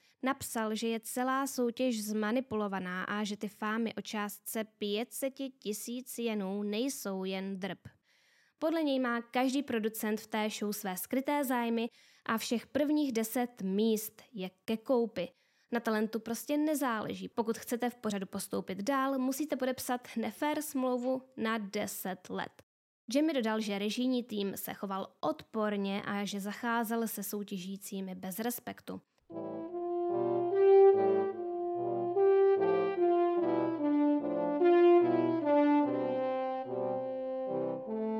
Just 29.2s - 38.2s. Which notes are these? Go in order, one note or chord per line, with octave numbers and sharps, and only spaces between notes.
A2 E3 G3 E4
F4
B2 G3
G4
A2 G3 G4
F4
B2 G3
G4
A2 F3 G4
F4
B2 G3 E4
D4
A2 F3 D4
F4
B2 G3 E4
D4
B2 G3 C4
B2 G3 C4
C3 E3 G3
A3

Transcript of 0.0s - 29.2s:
Napsal, že je celá soutěž zmanipulovaná a že ty fámy o částce 500 tisíc jenů nejsou jen drb. Podle něj má každý producent v té show své skryté zájmy a všech prvních deset míst je ke koupi. Na talentu prostě nezáleží. Pokud chcete v pořadu postoupit dál, musíte podepsat nefér smlouvu na 10 let. Jamie dodal, že režijní tým se choval odporně a že zacházel se soutěžícími bez respektu.